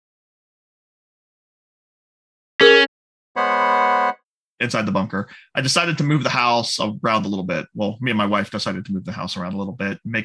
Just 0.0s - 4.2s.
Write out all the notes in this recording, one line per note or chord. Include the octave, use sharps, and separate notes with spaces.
C#4 G#4 A#4
G#3 B3 C5 C#5 F#5 B5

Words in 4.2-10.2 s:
Inside the Bunker, I decided to move the house around a little bit. Well, me and my wife decided to move the house around a little bit, make